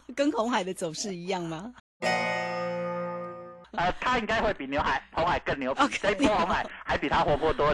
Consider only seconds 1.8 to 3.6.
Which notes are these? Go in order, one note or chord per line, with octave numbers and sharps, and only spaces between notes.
A#2 F3 D#5 F#5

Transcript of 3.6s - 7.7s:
呃，它应该会比牛海红海更牛皮哦，这一波红海还比它活泼多。